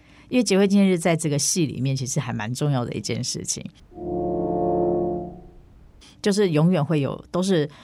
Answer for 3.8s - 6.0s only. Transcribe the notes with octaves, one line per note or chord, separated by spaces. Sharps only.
D2 A2 F3 F#3 D#4 F4